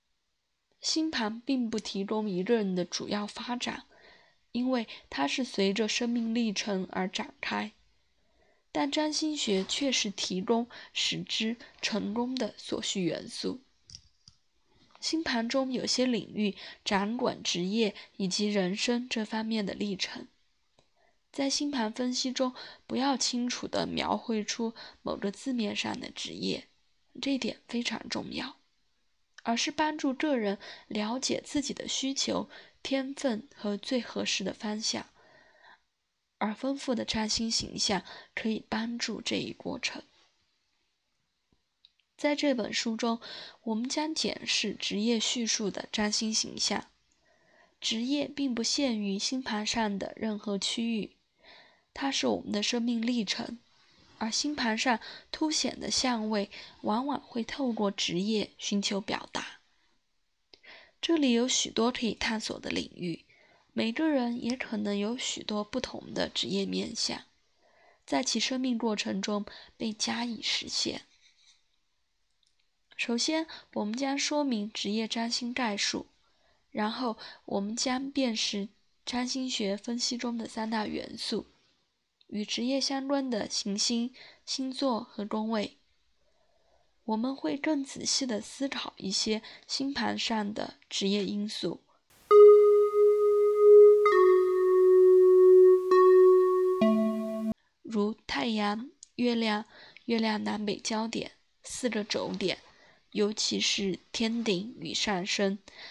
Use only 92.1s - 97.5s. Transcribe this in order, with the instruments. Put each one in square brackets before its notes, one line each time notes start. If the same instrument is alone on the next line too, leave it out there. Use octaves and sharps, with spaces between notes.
[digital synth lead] G#4
G#4
F#4
F#4
A3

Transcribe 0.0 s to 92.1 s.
星盘并不提供一个人的主要发展，因为它是随着生命历程而展开，但占星学确实提供使之成功的所需元素。星盘中有些领域掌管职业以及人生这方面的历程，在星盘分析中，不要清楚地描绘出某个字面上的职业，这一点非常重要，而是帮助个人了解自己的需求、天分和最合适的方向，而丰富的占星形象可以帮助这一过程。在这本书中，我们将检视职业叙述的占星形象。职业并不限于星盘上的任何区域，它是我们的生命历程。而星盘上凸显的相位往往会透过职业寻求表达。这里有许多可以探索的领域，每个人也可能有许多不同的职业面相，在其生命过程中被加以实现。首先，我们将说明职业占星概述，然后我们将辨识占星学分析中的三大元素，与职业相关的行星、星座和宫位。我们会更仔细地思考一些星盘上的职业因素，